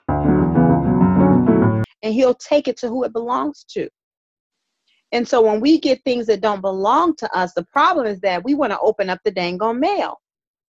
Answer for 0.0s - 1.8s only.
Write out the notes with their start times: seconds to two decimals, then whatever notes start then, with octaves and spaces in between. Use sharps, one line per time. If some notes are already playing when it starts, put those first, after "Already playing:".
0.08 D2
0.24 D3 F#3
0.39 E2
0.55 C#3 E3 B3
0.69 C#2
0.85 B2 F#3
1.01 F#2
1.16 D3 F#3 C#4
1.31 B2
1.46 F#3 A3 E4
1.62 A2